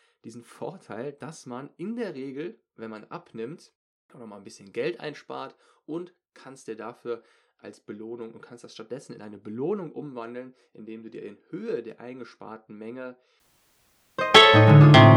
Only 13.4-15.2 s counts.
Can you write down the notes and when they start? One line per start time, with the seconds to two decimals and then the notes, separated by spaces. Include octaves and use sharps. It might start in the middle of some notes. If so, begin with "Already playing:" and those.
14.18 C5 D#5
14.34 A4 C#5 E5
14.53 A2 D#4 D#5
14.67 D3 G#3
14.81 D4 F4 D#6
14.94 A2 C3 F4 C#5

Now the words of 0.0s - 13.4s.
diesen Vorteil, dass man in der Regel, wenn man abnimmt, nochmal ein bisschen Geld einspart und kannst dir dafür als Belohnung und kannst das stattdessen in eine Belohnung umwandeln, indem du dir in Höhe der eingesparten Menge,